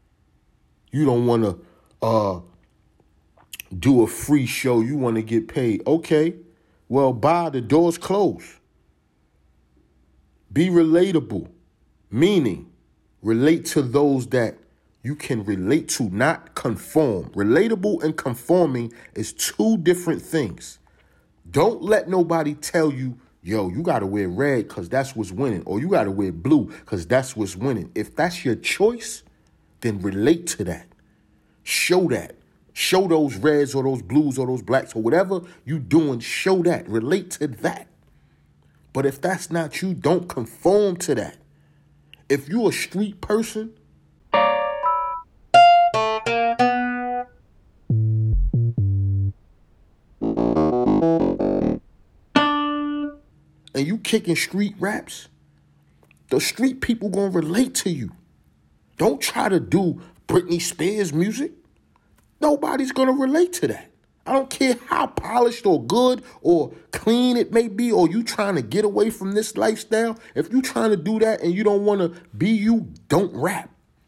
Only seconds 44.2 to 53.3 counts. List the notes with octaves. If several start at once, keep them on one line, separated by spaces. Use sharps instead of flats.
C#5 D5 F5 A#5 D6
B5 E6
F5
A3
A#3
B3
A2
F1
A#2
G2
A1
A#1
D#2
B2
G#1
E3
F#1
G1
D#1
D4